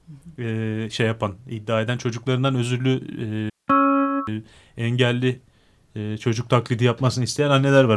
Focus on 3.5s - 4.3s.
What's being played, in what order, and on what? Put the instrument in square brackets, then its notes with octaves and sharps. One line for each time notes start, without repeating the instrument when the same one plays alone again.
[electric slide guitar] C#4 [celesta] C#6 E6